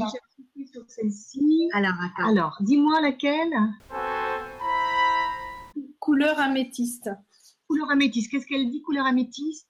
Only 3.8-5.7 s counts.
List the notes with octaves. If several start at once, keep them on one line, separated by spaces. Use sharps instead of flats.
B3 C4 F#4 A4 C5 G#5
E4 C5 A#5 B5